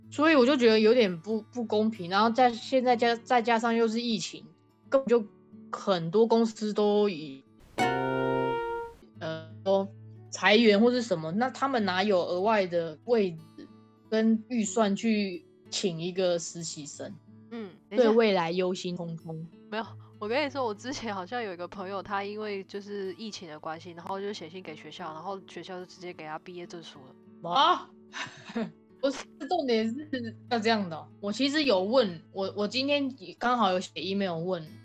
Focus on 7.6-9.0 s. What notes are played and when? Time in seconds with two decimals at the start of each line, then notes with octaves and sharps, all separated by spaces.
7.79 C3 F4 F#4 A#4 F#5